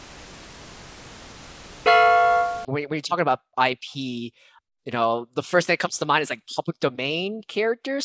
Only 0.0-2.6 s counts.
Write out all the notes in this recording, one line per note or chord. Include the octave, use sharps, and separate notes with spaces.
A4 B4 F5 C#6 F6 A6